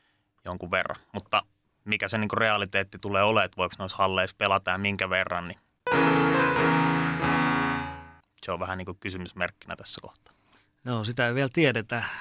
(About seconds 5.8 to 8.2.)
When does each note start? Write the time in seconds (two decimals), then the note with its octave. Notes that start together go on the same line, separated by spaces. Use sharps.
5.87 B4
5.91 E2 C#3 E3 A#4
6.07 A4
6.24 A#4
6.34 C5
6.39 B4
6.56 E2 C#3 E3 A#4
7.19 E2 C#3 E3